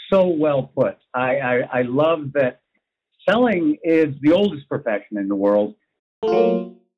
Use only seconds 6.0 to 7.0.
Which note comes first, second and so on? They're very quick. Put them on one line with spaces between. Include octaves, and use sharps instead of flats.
A3 F4 F#3 A#3